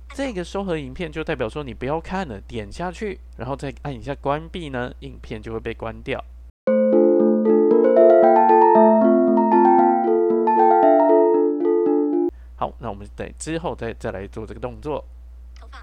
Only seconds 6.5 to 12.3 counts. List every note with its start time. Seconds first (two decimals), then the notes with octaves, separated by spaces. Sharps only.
6.67 A3 C5
6.93 D4 F4 A4
7.20 A3
7.45 D4 F4 A4
7.71 A#3 A#4
7.84 C5
7.96 F4 A4 E5
8.10 F5
8.22 A#3 G5
8.36 A5
8.49 F4 A4 A5
8.62 A#5
8.75 A3 E5
9.01 C4 F4
9.27 A3
9.37 A#5
9.52 C4 F4 A5
9.65 G5
9.78 A#3 F5
10.04 F4 A4
10.30 A#3
10.47 A5
10.56 F4 A4 G5
10.71 F5
10.83 D4 E5
11.00 A#5
11.09 F4 A4
11.34 D4
11.60 F4 A4
11.86 D4
12.13 F4